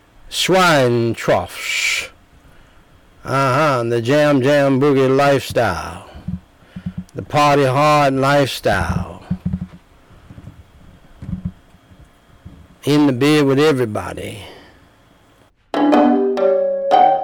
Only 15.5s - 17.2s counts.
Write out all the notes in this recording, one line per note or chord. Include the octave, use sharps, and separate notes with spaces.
E3 C#4 D4
B3 D#5
G4
G3 C#5
D#3 F#5 G5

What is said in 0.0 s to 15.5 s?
swine troughs. Uh-huh, the jam jam boogie lifestyle. The party hard lifestyle. In the bed with everybody